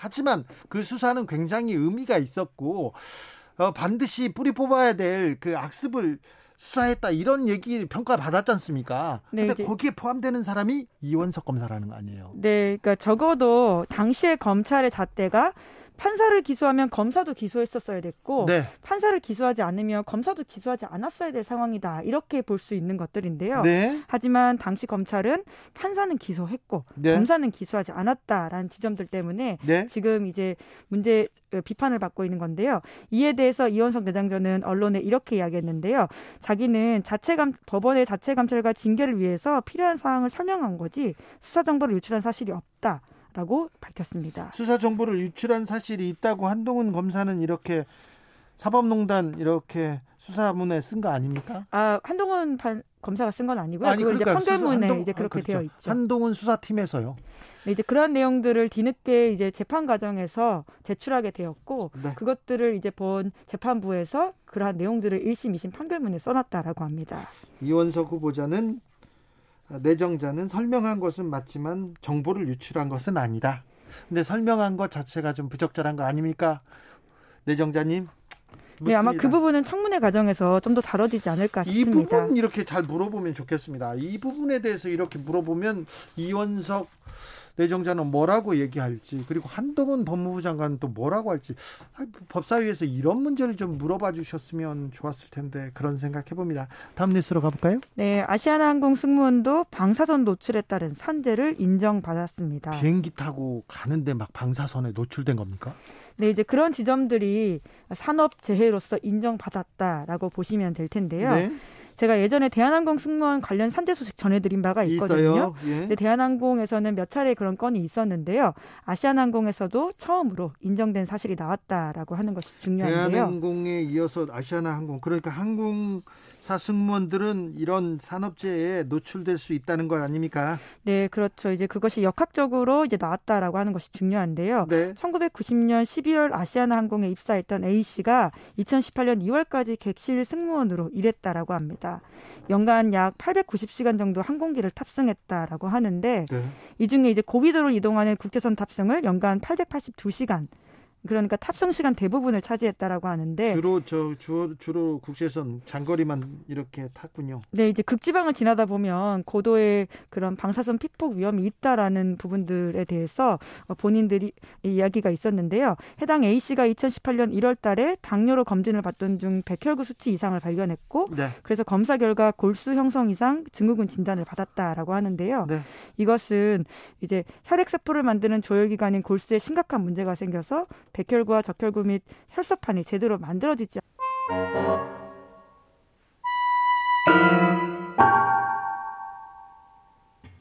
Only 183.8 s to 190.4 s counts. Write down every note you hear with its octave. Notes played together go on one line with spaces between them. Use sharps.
C5
F#2 A#4
F#2 C3 G3
C#5
B5
F3 F#3 D#4 E4 A#4 F6
G5 A5 A#5 C#6 F6 G6